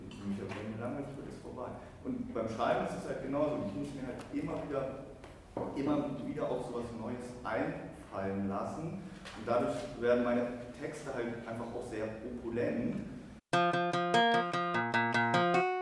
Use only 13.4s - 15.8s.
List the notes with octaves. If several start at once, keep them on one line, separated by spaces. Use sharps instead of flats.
F3
F3
F3
A#3
F3
F3
A#2
A#2
A#2
F3
F#4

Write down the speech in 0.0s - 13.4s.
Wenn mir langweilig wird, ist vorbei. Und beim Schreiben ist es halt genauso. Ich muss mir halt immer wieder, immer wieder auf sowas Neues einfallen lassen. Und dadurch werden meine Texte halt einfach auch sehr opulent,